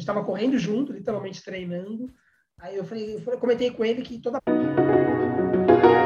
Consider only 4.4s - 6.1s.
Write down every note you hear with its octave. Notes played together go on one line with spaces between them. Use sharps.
F#3 B3 D#4
C#3
C#3 D#4 F#4
G#4
C#3 D#4 F#4
B2
B2
F#3
F#3
B2 F4 G#4
B2 F#4 A#4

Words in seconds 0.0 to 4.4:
estava correndo junto, literalmente treinando. Aí eu, falei, eu comentei com ele que toda